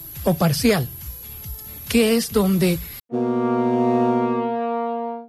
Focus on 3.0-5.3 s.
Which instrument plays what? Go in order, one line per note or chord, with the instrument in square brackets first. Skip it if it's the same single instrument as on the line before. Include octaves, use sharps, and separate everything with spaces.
[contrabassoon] B2 [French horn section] A#3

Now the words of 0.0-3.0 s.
o parcial, que es donde